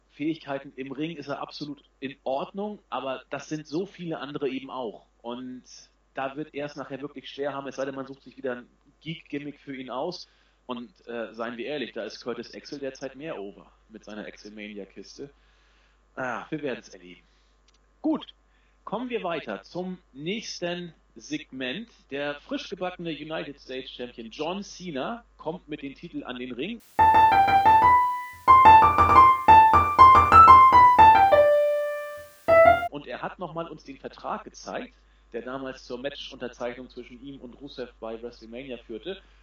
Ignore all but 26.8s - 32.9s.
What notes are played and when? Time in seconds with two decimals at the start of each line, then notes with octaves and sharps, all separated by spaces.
26.99 A5
27.14 A5
27.32 G5
27.48 G5
27.66 A5
27.82 B5
28.48 C6
28.65 A5
28.82 D6
28.98 D6
29.09 D6
29.16 C6
29.48 A5
29.73 D6
29.99 C6
30.15 D6
30.32 E6
30.48 C6
30.73 B5
30.99 A5
31.15 G5
31.32 D5
32.48 E5
32.65 F5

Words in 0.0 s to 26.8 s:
Fähigkeiten im Ring ist er absolut in Ordnung, aber das sind so viele andere eben auch. Und da wird er es nachher wirklich schwer haben, es sei denn, man sucht sich wieder ein Geek-Gimmick für ihn aus. Und äh, seien wir ehrlich, da ist Curtis Axel derzeit mehr over mit seiner Axelmania-Kiste. Ah, wir werden es erleben. Gut, kommen wir weiter zum nächsten Segment. Der frisch gebackene United States Champion John Cena kommt mit dem Titel an den Ring